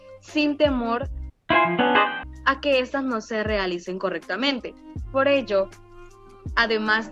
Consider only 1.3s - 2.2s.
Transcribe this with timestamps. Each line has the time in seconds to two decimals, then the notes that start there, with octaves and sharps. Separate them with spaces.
1.50 E4 F4 C5 G#5
1.65 F3
1.79 B3 C#4 D4
1.95 G#4 B4 C5 D5 D#5
2.06 G5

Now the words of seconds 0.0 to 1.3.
sin temor